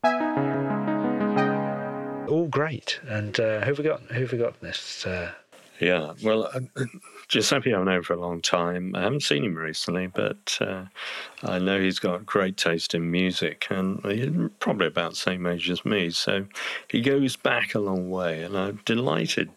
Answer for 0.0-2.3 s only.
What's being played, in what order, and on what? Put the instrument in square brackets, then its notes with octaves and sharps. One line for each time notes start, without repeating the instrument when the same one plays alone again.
[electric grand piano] B3 [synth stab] E5 G#5
[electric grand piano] D#4
C#3
C#3
G#3
D#4
B3
G#3
[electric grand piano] C#3 [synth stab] D#5 G5